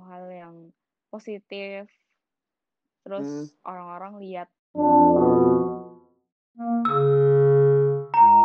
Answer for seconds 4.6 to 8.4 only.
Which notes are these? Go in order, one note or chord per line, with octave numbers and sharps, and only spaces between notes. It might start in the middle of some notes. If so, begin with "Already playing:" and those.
F2 D4
B2
A#3
C#3 E6
C#2 A#5